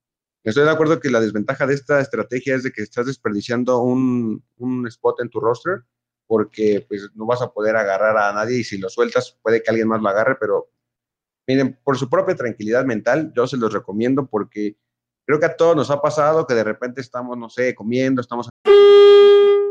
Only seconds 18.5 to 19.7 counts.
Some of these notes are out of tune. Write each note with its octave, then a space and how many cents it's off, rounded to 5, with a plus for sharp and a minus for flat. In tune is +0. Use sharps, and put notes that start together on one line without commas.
G#4 -40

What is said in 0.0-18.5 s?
Estoy de acuerdo que la desventaja de esta estrategia es de que estás desperdiciando un, un spot en tu roster porque pues no vas a poder agarrar a nadie y si lo sueltas puede que alguien más lo agarre, pero miren, por su propia tranquilidad mental, yo se los recomiendo porque creo que a todos nos ha pasado que de repente estamos, no sé, comiendo, estamos